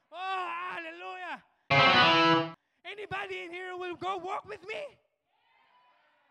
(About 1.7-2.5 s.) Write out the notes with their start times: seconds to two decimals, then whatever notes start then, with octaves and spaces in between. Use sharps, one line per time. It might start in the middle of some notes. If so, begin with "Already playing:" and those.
1.71 C#3
1.79 C4
1.86 F#3
1.94 B3
2.02 E3